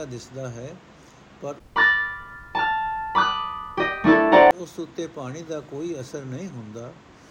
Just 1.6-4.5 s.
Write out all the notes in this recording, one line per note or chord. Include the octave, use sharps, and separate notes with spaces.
B5 D6 F6 F#6 A6 A#6
A5 F6
B5 D6 D#6 F#6
G4 D#5
A3 D4 E4 A4
D4 G4 C5 D5 F#5 A#5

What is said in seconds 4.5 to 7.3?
ਉਸ ਉੱਤੇ ਪਾਣੀ ਦਾ ਕੋਈ ਅਸਰ ਨਹੀਂ ਹੁੰਦਾ।